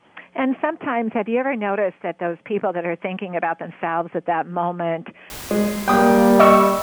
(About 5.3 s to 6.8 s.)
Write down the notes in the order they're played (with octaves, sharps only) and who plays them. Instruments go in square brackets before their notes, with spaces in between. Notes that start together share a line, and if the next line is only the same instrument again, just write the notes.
[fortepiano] G#3
[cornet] G3 [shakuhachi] A#3 [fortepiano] G5 D#6
[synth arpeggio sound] D#5 C#6 E6